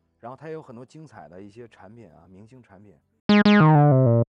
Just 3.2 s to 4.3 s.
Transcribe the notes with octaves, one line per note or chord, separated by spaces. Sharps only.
G#3
G#3
D#3
D3
C3
A#2